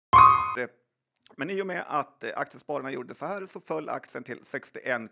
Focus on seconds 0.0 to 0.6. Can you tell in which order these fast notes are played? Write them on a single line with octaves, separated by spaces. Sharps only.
C6 C#6 D#6